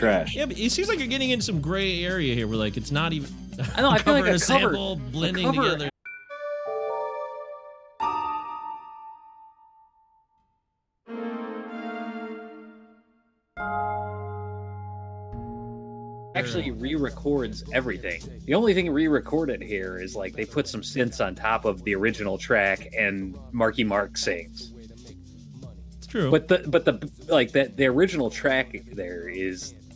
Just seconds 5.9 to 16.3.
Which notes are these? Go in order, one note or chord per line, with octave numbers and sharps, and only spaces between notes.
F#6 D7
D5
A4 E5 G5
C5 A#5
A5 A#5 D6 D#6
A3 A#3 C4 D#4 A4
A3 A#3 D#4 F5
G2 G#3 F5
A#2